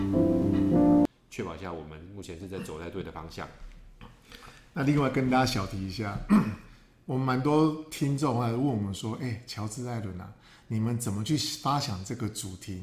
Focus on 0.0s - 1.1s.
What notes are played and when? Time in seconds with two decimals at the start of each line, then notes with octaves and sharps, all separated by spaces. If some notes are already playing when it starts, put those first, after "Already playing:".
Already playing: G2
0.13 F3 C4 E4
0.41 G2
0.71 F3 A#3 D4